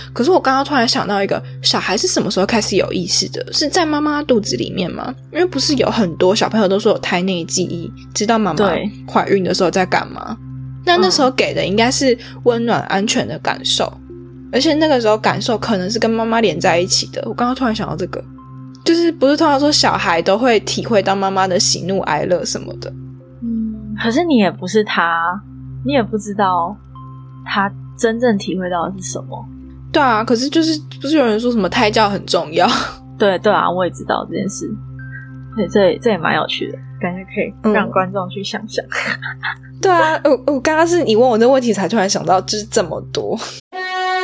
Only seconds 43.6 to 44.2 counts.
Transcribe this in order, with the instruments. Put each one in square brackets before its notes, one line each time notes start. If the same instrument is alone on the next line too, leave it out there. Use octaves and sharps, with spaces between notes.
[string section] F#4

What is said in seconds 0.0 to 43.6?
可是我刚刚突然想到一个，小孩是什么时候开始有意识的？是在妈妈肚子里面吗？因为不是有很多小朋友都说有胎内记忆，知道妈妈怀孕的时候在干嘛？那那时候给的应该是温暖、安全的感受，而且那个时候感受可能是跟妈妈连在一起的。我刚刚突然想到这个，就是不是通常说小孩都会体会到妈妈的喜怒哀乐什么的？嗯，可是你也不是他，你也不知道他。真正体会到的是什么？对啊，可是就是不是有人说什么胎教很重要？对对啊，我也知道这件事。对，这这也蛮有趣的，感觉可以让观众去想象。对啊，我我刚刚是你问我这问题才突然想到，就是这么多。